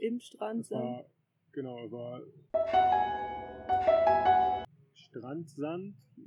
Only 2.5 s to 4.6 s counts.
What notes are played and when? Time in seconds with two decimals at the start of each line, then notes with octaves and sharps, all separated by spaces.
2.54 E5
2.73 F#5
2.92 G#5
3.69 F#5
3.87 E5
4.07 G#5
4.25 F#5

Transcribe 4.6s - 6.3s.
Strandsand.